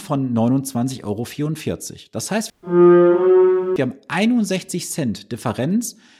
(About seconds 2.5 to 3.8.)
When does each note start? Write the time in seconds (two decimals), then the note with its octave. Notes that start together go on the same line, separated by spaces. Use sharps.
2.68 F3
3.16 F#3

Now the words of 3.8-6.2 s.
wir haben 61 Cent Differenz,